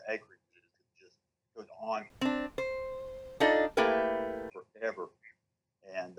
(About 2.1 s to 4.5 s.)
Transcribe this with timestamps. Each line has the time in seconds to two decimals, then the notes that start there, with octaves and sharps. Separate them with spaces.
2.21 C4 D4
2.58 C5
3.40 D4 D#4 F4 A4 D5 D#5
3.77 A3 A#3 E4 G4 A#4 B4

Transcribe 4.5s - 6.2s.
forever. And